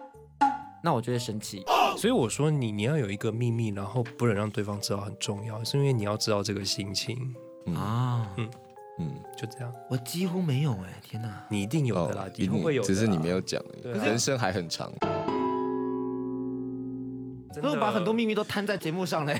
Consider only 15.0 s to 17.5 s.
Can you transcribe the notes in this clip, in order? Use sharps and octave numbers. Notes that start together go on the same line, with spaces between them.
G2 D#3 G3 E4 F4 A4
B1 C4 F#4 G#4 B5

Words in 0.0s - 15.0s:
那我就会生气。所以我说你你要有一个秘密，然后不能让对方知道很重要，是因为你要知道这个心情啊。嗯嗯，就这样。我几乎没有哎，天哪！你一定有的啦，一定会有的，只是你没有讲。对，人生还很长。